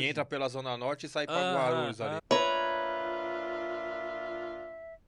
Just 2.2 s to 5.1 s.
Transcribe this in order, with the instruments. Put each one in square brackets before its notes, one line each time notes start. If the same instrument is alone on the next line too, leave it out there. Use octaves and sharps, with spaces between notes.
[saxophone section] A#2 D4 F4 [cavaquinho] B4 [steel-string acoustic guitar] C#5 A#5 [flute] E5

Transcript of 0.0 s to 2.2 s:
Que entra pela Zona Norte e sai pra Aham, Guarulhos ali, né?